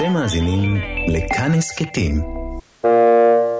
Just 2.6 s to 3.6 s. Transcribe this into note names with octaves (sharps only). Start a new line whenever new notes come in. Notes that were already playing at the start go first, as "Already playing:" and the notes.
A#2